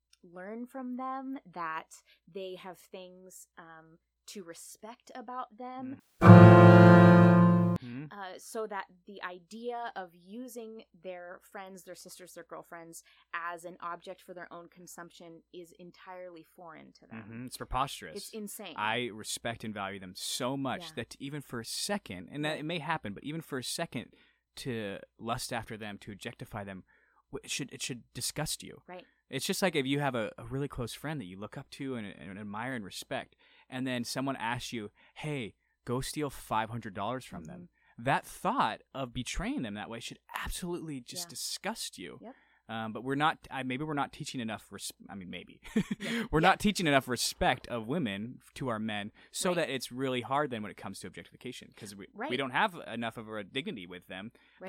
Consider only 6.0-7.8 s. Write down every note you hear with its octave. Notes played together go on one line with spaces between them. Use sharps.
A2 F3